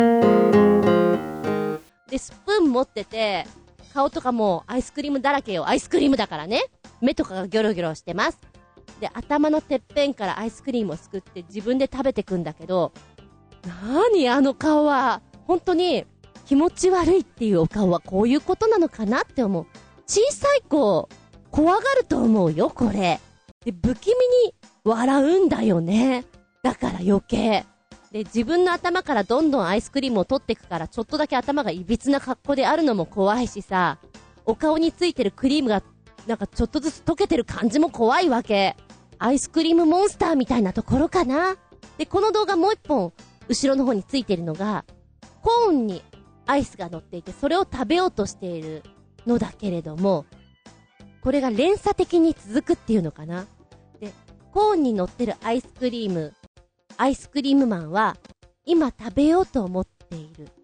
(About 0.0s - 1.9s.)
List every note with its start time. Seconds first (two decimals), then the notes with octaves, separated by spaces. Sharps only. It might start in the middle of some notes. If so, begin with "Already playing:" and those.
Already playing: A#3
0.22 F3 G#3
0.52 F2 G#3
0.83 F3 G#3
1.13 D#2
1.44 D#3 G#3